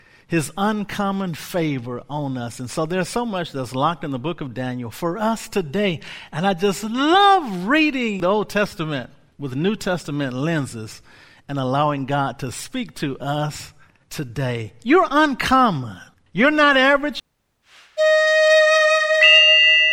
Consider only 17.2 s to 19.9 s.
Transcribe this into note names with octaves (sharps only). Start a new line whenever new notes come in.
D#5
B6 E7 F7